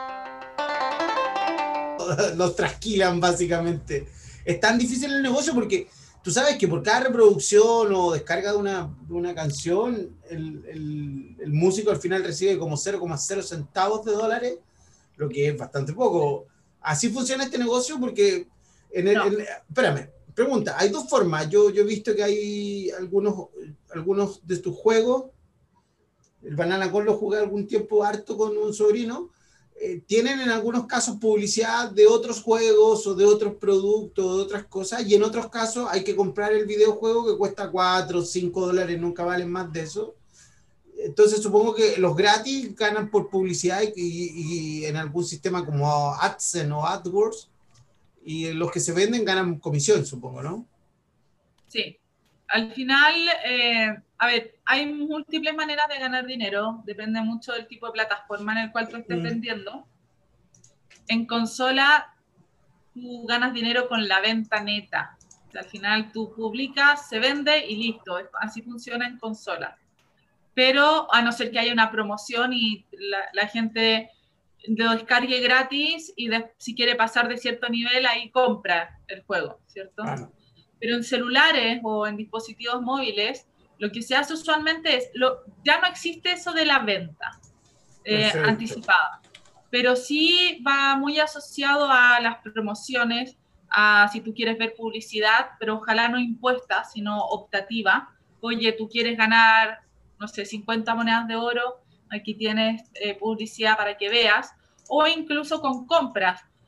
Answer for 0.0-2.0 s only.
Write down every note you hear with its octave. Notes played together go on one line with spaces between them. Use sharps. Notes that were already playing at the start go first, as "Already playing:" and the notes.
Already playing: C4
G3
C3
C3
A3 D4
D4
D3
C4
A3 D4
E4
D3 A4
C5
G3
G4
D3
E4
G3 D4
D3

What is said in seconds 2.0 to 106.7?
lo, trasquilan básicamente. Es tan difícil el negocio porque Tú sabes que por cada reproducción o descarga de una, de una canción, el, el, el, músico al final recibe como 0,0 centavos de dólares, lo que es bastante poco. Así funciona este negocio porque, en el, espérame, pregunta, hay dos formas. Yo, yo he visto que hay algunos, algunos de tus juegos, el Banana Con lo jugué algún tiempo harto con un sobrino, eh, tienen en algunos casos publicidad de otros juegos o de otros productos o de otras cosas, y en otros casos hay que comprar el videojuego que cuesta 4 o 5 dólares, nunca valen más de eso. Entonces supongo que los gratis ganan por publicidad y, y en algún sistema como AdSense o AdWords, y los que se venden ganan comisión, supongo, ¿no? Sí, al final, eh, a ver, hay múltiples maneras de ganar dinero, depende mucho del tipo de plataforma en el cual tú estés mm. vendiendo. En consola, tú ganas dinero con la venta neta. al final tú publicas, se vende y listo. Así funciona en consola. Pero a no ser que haya una promoción y la, gente lo descargue gratis y si quiere pasar de cierto nivel, ahí compra el juego, ¿cierto? Pero en celulares o en dispositivos móviles, lo que se hace usualmente es, lo, ya no existe eso de la venta eh, anticipada, pero sí va muy asociado a las promociones, a si tú quieres ver publicidad, pero ojalá no impuesta, sino optativa. Oye, tú quieres ganar, no sé, 50 monedas de oro, aquí tienes eh, publicidad para que veas, o incluso con compras